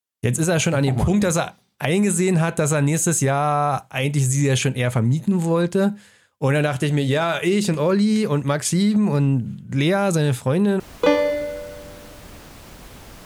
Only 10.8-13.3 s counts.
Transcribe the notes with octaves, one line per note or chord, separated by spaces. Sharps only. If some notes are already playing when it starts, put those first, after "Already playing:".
D4 B4